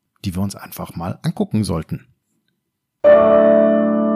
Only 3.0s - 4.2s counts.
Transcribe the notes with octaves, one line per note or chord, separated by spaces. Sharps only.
A2 F#3 A3 D4 D5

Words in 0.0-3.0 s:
die wir uns einfach mal angucken sollten.